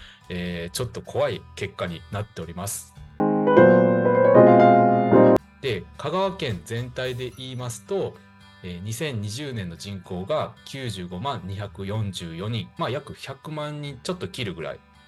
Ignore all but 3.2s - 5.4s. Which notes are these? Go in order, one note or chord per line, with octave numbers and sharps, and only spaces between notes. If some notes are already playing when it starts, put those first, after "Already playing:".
Already playing: D#3 G#3 C4
B4
A#2 F#3 B3 C5
B4
C5
C#5
B2 G#3 C4 F4 D#5
F5
F5
A#2 G3 C4 D#4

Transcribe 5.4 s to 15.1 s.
で、香川県全体で言いますと、えー、2020年の人口が95万244人、まあ約100万人ちょっと切るぐらい